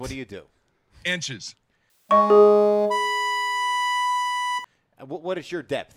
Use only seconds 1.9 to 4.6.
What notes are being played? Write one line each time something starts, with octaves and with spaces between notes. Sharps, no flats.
G#3 D#5 C#6
G#4
B5